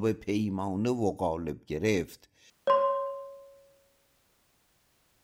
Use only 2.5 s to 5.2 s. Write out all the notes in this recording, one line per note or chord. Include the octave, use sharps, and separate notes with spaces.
C#5 C6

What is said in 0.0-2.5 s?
به پیمانه و قالب گرفت